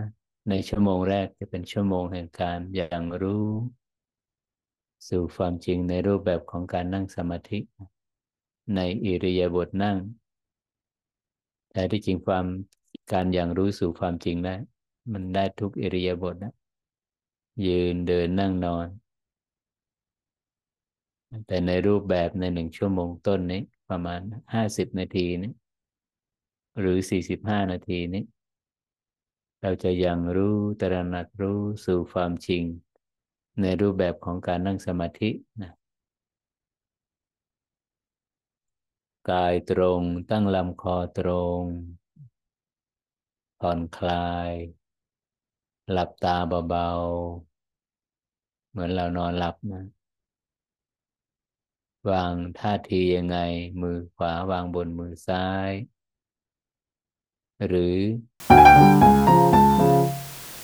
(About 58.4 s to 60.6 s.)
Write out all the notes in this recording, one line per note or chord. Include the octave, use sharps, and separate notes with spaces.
D2 G5
G#5
G5
D3 G3
C#2 G#5
C#3 F3 A#5
C#2 A5
C#3 F3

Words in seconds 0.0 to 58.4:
ในชั่วโมงแรกจะเป็นชั่วโมงแห่งการอย่างรู้สู่ความจริงในรูปแบบของการนั่งสมาธิในอิริยาบถนั่งแต่ที่จริงความการอย่างรู้สู่ความจริงได้มันได้ทุกอิริยาบถนะยืนเดินนั่งนอนแต่ในรูปแบบในหนึ่งชั่วโมงต้นนี้ ประมาณห้าสิบนาทีนี้หรือสี่สิบห้านาทีนี้เราจะยังรู้ตระหนักรู้สู่ความจริงในรูปแบบของการนั่งสมาธินะกายตรงตั้งลำคอตรงผ่อนคลายหลับตาเบาๆ เหมือนเรานอนหลับนะวางท่าทียังไงมือขวาวางบนมือซ้ายหรือ